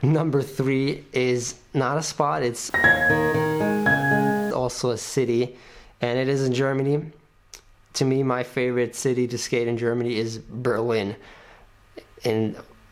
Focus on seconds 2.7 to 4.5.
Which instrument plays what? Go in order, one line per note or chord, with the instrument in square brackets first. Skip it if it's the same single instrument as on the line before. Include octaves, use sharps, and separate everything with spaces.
[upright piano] A#6
[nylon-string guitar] D#2 [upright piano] G#6
[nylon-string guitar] D#3
D#3
G#3
[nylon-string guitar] C#3 [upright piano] G#6
[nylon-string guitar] G#3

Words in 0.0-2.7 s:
number three is not a spot; it's